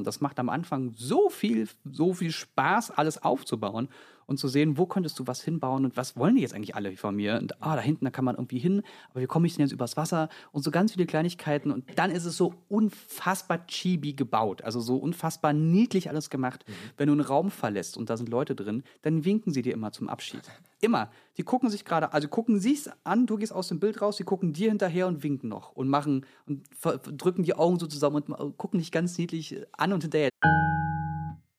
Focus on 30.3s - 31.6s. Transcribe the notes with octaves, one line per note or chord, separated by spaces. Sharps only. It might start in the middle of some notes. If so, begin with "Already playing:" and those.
F2 D#3 G#5 F#6 G6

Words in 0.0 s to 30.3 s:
Und das macht am Anfang so viel, so viel Spaß, alles aufzubauen und zu sehen, wo könntest du was hinbauen und was wollen die jetzt eigentlich alle von mir? Und ah, da hinten, da kann man irgendwie hin, aber wie komme ich denn jetzt übers Wasser? Und so ganz viele Kleinigkeiten. Und dann ist es so unfassbar chibi gebaut. Also so unfassbar niedlich alles gemacht. Mhm. Wenn du einen Raum verlässt und da sind Leute drin, dann winken sie dir immer zum Abschied. Immer. Die gucken sich gerade, also gucken sich's an, du gehst aus dem Bild raus, die gucken dir hinterher und winken noch und machen und drücken die Augen so zusammen und gucken dich ganz niedlich an und hinterher.